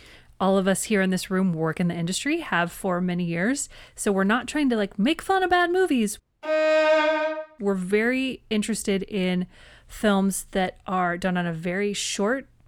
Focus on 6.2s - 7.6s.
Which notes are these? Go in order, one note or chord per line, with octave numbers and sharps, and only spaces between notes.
D#4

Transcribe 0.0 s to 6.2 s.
All of us here in this room work in the industry, have for many years. So we're not trying to like make fun of bad movies.